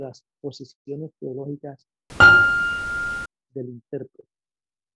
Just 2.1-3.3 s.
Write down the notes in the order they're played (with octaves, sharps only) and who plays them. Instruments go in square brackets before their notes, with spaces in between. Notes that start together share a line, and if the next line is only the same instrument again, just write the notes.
[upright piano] F6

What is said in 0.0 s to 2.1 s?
las posiciones teológicas